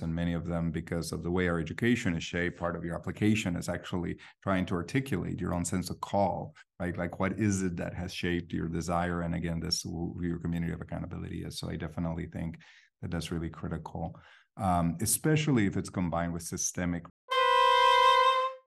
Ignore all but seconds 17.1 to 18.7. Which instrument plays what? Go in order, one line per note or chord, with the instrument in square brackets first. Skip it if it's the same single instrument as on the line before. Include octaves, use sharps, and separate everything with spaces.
[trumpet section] B4 [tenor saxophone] C5